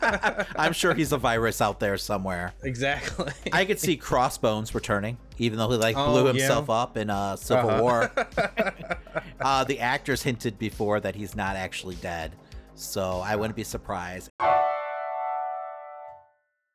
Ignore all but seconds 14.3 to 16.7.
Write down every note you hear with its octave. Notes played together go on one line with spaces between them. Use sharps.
D5 E5 F#5 A5 C6 C#6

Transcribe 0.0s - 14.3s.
I'm sure he's a virus out there somewhere. exactly. I could see Crossbones returning, even though he like Oh, blew yeah. himself up in uh, Civil Uh-huh. War. uh, the actors hinted before that he's not actually dead, so I wouldn't be surprised.